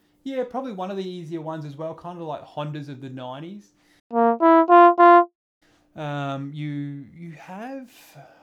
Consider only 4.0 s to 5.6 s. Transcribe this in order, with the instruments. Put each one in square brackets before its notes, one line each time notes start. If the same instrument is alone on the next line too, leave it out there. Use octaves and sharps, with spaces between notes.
[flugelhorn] A#3
E4
F4
F4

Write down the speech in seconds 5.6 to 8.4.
Um, you you have